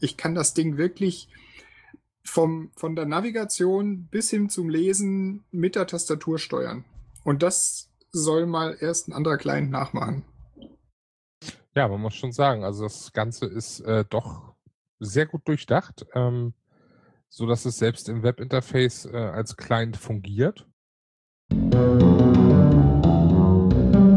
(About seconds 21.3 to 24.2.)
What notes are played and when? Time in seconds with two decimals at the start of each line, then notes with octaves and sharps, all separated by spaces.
21.51 F1
21.72 B2
22.00 F2
22.19 B2
22.34 F#2
22.50 D3
22.72 C#2
23.03 E2
23.30 F#2
23.71 B1
23.93 G3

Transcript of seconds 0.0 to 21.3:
Ich kann das Ding wirklich vom, von der Navigation bis hin zum Lesen mit der Tastatur steuern. Und das soll mal erst ein anderer Client nachmachen. Ja, man muss schon sagen, also das Ganze ist äh, doch sehr gut durchdacht, ähm, so dass es selbst im Webinterface äh, als Client fungiert.